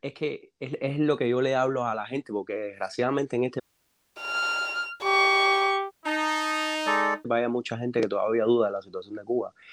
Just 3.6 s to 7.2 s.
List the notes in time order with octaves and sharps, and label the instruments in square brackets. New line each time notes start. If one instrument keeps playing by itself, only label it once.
[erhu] F6
[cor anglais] G4 [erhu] C#6
[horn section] D#4 [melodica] A5
[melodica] G#3 A4 D5